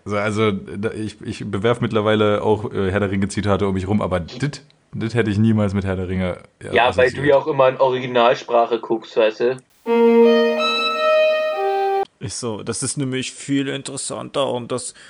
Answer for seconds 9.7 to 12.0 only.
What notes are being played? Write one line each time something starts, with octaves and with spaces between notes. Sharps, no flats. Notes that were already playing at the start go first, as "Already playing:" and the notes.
A#3
D#5
E6
D#5
G4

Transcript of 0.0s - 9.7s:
So, also da- ich, ich bewerf mittlerweile auch äh, Herr der Ringe-Zitate um mich rum, aber dit, dit hätte ich niemals mit Herr der Ringe. Ja, weil du ja auch immer in Originalsprache guckst, weißt du?